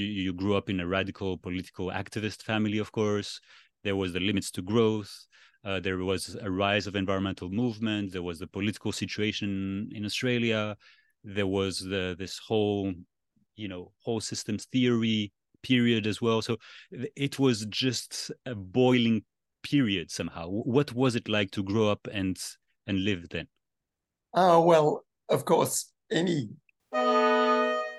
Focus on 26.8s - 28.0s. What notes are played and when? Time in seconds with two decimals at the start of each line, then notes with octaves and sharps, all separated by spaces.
26.94 B3 A4 D#5